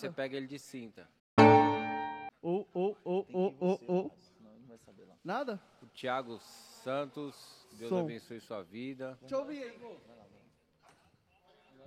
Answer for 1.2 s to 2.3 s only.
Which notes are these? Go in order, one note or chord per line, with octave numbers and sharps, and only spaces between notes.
A2 A3 D4 A4 G5 A#5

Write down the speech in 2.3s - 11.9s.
Ou, ou, ou, ou, ou, ou. Nada? O Thiago Santos, Deus Som. abençoe sua vida. Deixa eu ouvir aí.